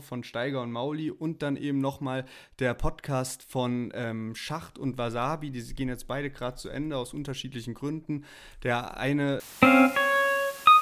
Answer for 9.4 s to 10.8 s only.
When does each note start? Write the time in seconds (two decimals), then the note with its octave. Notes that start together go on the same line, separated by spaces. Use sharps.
9.63 C4 C#4 F5
9.96 C#5
10.67 D#6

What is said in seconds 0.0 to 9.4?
von Steiger und Mauli und dann eben nochmal der Podcast von ähm, Schacht und Wasabi. Die gehen jetzt beide gerade zu Ende aus unterschiedlichen Gründen. Der eine,